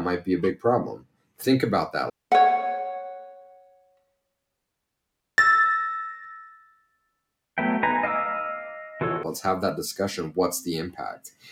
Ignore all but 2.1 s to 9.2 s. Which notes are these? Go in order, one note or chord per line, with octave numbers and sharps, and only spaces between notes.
C#5 F#5
E6 A6 A#6
F#3 A3 B3 E5 G5
D#4 B4 G#5 A#5
D#5 F5 G#5 D6 E6
E3 F4 F#4 A4 C#5